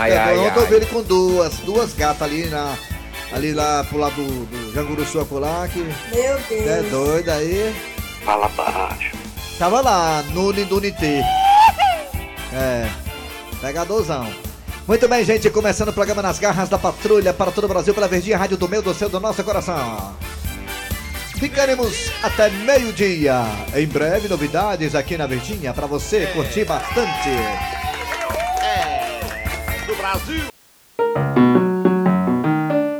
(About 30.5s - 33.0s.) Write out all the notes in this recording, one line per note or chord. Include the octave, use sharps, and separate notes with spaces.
A#4
C#2
B2
F#3
F#3
F#2
B2
D#3
D4